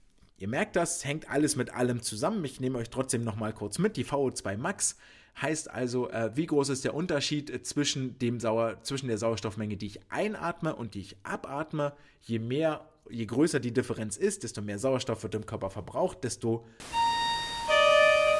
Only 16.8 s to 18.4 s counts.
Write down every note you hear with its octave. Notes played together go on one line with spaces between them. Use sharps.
A#5
D5 D#5